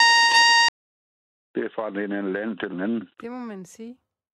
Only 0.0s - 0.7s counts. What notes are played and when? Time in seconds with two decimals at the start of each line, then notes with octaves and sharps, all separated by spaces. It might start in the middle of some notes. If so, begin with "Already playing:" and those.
Already playing: A#5
0.32 A#5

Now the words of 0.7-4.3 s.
Det er fra den ene landet til den anden. Det må man sige.